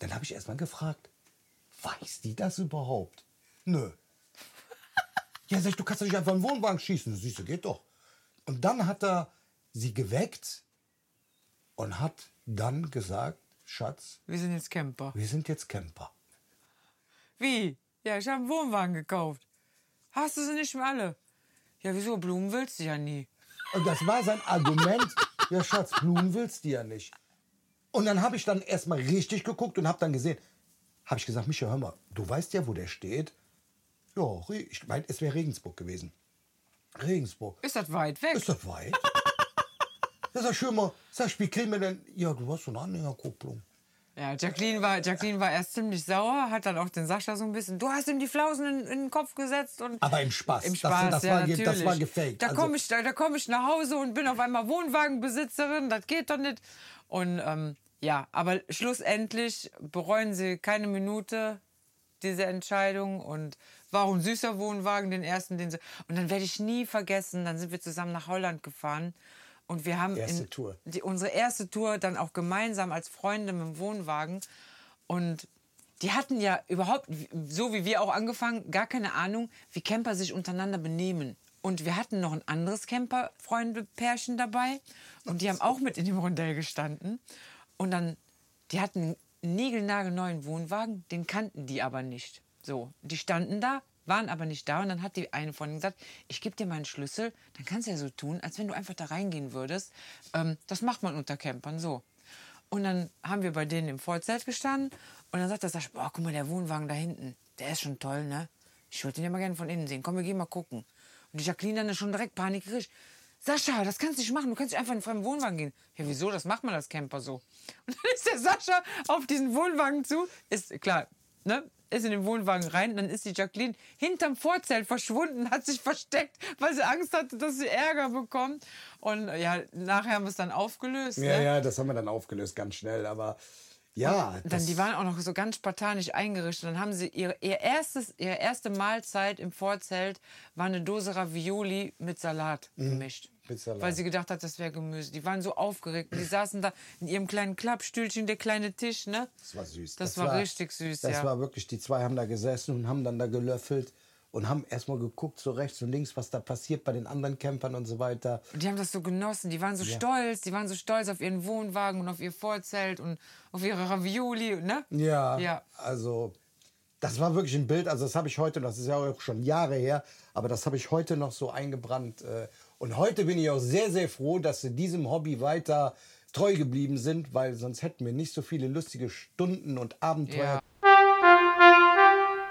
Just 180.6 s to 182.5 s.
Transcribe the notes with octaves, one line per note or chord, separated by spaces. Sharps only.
G4
F4
F4
G4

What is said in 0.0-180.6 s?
Dann habe ich erst mal gefragt, weiß die das überhaupt? Nö. Ja, sag ich, du kannst doch nicht einfach einen Wohnwagen schießen. Siehst du, geht doch. Und dann hat er sie geweckt und hat dann gesagt, Schatz, Wir sind jetzt Camper. wir sind jetzt Camper. Wie? Ja, ich habe einen Wohnwagen gekauft. Hast du sie nicht mehr alle? Ja, wieso? Blumen willst du ja nie. Und das war sein Argument. ja, Schatz, Blumen willst du ja nicht. Und dann habe ich dann erstmal richtig geguckt und habe dann gesehen, habe ich gesagt, Micha, hör mal, du weißt ja, wo der steht. Ja, ich meine, es wäre Regensburg gewesen. Regensburg. Ist das weit weg? Ist das weit? ja, sag schön mal, sag ich, wie kriegen wir denn? Ja, du hast so eine Anhängerkupplung. Ja, Jacqueline war, Jacqueline war erst ziemlich sauer, hat dann auch den Sascha so ein bisschen, du hast ihm die Flausen in, in den Kopf gesetzt und. Aber im Spaß. Im Das- Spaß, das ja, war ge- das natürlich. war gefaked. Da Also- komme ich, da, da komm ich nach Hause und bin auf einmal Wohnwagenbesitzerin, das geht doch nicht. Und ähm, ja, aber schlussendlich bereuen sie keine Minute diese Entscheidung und war auch ein süßer Wohnwagen, den ersten, den sie. Und dann werde ich nie vergessen, dann sind wir zusammen nach Holland gefahren und wir haben Erste. Die, unsere erste Tour dann auch gemeinsam als Freunde mit dem Wohnwagen und die hatten ja überhaupt, so wie wir auch angefangen, gar keine Ahnung, wie Camper sich untereinander benehmen. Und wir hatten noch ein anderes Camper-Freunde-Pärchen dabei. Und die haben auch mit in dem Rondell gestanden. Und dann, die hatten einen niegelnagelneuen Wohnwagen, den kannten die aber nicht. So, die standen da, waren aber nicht da. Und dann hat die eine von ihnen gesagt, ich gebe dir meinen Schlüssel, dann kannst du ja so tun, als wenn du einfach da reingehen würdest. Ähm, das macht man unter Campern so. Und dann haben wir bei denen im Vollzelt gestanden und dann sagt der Sascha, boah, guck mal, der Wohnwagen da hinten, der ist schon toll, ne? Ich würde den ja mal gerne von innen sehen. Komm, wir gehen mal gucken. Und die Jacqueline dann ist schon direkt Panik. Sascha, das kannst du nicht machen. Du kannst nicht einfach in einen fremden Wohnwagen gehen. Ja, wieso? Das macht man als Camper so. Und dann ist der Sascha auf diesen Wohnwagen zu. Ist klar, ne? Ist in den Wohnwagen rein. Dann ist die Jacqueline hinterm Vorzelt verschwunden, hat sich versteckt, weil sie Angst hatte, dass sie Ärger bekommt. Und ja, nachher haben wir es dann aufgelöst. Ja, ne? ja, das haben wir dann aufgelöst, ganz schnell. Aber Ja, Dann, die waren auch noch so ganz spartanisch eingerichtet. Dann haben sie ihre, ihr erstes, ihre erste Mahlzeit im Vorzelt war eine Dose Ravioli mit Salat gemischt. Weil sie gedacht hat, das wäre Gemüse. Die waren so aufgeregt. Die saßen da in ihrem kleinen Klappstühlchen, der kleine Tisch, ne? Das war süß. Das, war, richtig süß, Das ja. war wirklich, die zwei haben da gesessen und haben dann da gelöffelt und haben erstmal geguckt, so rechts und links, was da passiert bei den anderen Campern und so weiter. Und die haben das so genossen. Die waren so stolz. Die waren so stolz auf ihren Wohnwagen und auf ihr Vorzelt und auf ihre Ravioli, ne? Ja, Ja. also das war wirklich ein Bild, also das habe ich heute, das ist ja auch schon Jahre her, aber das habe ich heute noch so eingebrannt. äh, Und heute bin ich auch sehr, sehr froh, dass sie diesem Hobby weiter treu geblieben sind, weil sonst hätten wir nicht so viele lustige Stunden und Abenteuer Ja.